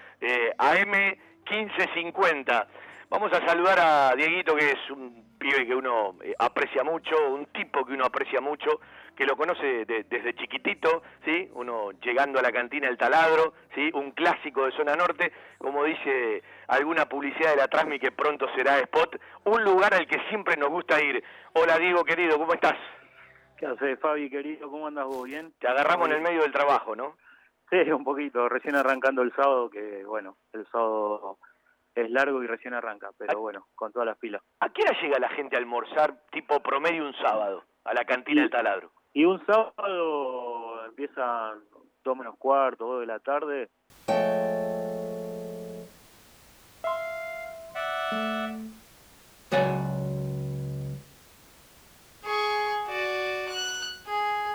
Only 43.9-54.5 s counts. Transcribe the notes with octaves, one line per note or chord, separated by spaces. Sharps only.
F3 G#3 A3 C#5 G5
E5 F5 C6
D5 E5 F#5
A3
C#2 F#3 F#4 D5 F#5 G#5
G#4 C#6
F#4 D5
F#6
G#4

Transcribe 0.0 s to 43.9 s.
Eh, AM 1550. Vamos a saludar a Dieguito, que es un pibe que uno eh, aprecia mucho, un tipo que uno aprecia mucho, que lo conoce desde chiquitito, ¿sí? Uno llegando a la cantina El Taladro, ¿sí? Un clásico de zona norte, como dice alguna publicidad de la Trasmi que pronto será spot, un lugar al que siempre nos gusta ir. Hola Diego, querido, ¿cómo estás? ¿Qué haces, Fabi, querido? ¿Cómo andas vos? ¿Bien? Te agarramos en el medio del trabajo, ¿no? Sí, un poquito, recién arrancando el sábado, que bueno, el sábado es largo y recién arranca, pero bueno, con todas las pilas. ¿A qué hora llega la gente a almorzar, tipo promedio un sábado, a la cantina del taladro? Y un sábado empiezan dos menos cuarto, dos de la tarde,